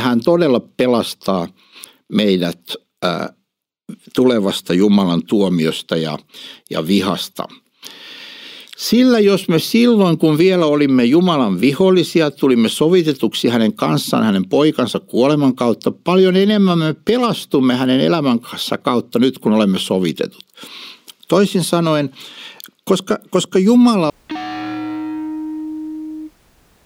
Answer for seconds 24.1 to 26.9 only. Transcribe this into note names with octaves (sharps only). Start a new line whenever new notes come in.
D#4 F#5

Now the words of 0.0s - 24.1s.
hän todella pelastaa meidät ää, tulevasta Jumalan tuomiosta ja, ja vihasta. Sillä jos me silloin, kun vielä olimme Jumalan vihollisia, tulimme sovitetuksi hänen kanssaan, hänen poikansa kuoleman kautta, paljon enemmän me pelastumme hänen elämän kanssa kautta nyt, kun olemme sovitetut. Toisin sanoen, koska, koska Jumala